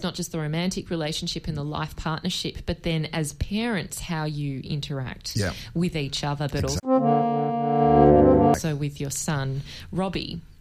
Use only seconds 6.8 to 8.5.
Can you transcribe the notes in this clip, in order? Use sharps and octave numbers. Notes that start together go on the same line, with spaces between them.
C4
D3 A#3
D3
D3
D2
G2 A#3
C4
D3 A#3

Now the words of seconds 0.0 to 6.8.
It's not just the romantic relationship and the life partnership, but then as parents, how you interact yeah. with each other, but exactly.